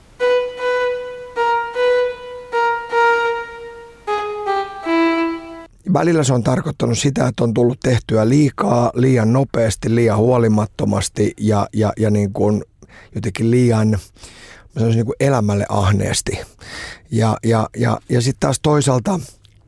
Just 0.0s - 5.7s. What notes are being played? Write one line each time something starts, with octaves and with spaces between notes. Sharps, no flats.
B4
B4
A#4
B4
A#4
A#4
G#4
G4
E4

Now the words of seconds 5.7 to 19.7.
välillä se on tarkoittanut sitä, että on tullut tehtyä liikaa, liian nopeasti, liian huolimattomasti ja, ja, ja niin kuin jotenkin liian mä sanoisin niin elämälle ahneesti. Ja, ja, ja, ja sitten taas toisaalta